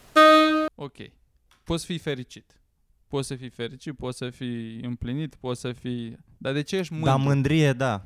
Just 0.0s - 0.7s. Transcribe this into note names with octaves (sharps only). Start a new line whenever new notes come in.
D#4